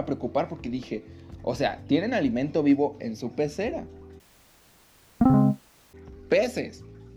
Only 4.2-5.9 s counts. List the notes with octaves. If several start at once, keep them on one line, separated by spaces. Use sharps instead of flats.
C#3 G#3 A#3 C4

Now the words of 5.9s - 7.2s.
Peces.